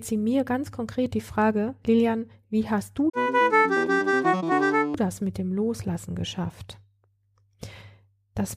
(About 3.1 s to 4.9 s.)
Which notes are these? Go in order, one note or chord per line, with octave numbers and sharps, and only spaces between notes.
B2 B4
C3
B4
A2
G2 A4
F#2
G4
E2
F#2 G4
G2
G4
C3
E3 F#4
F#3
E3
D3 F#4
G4
A4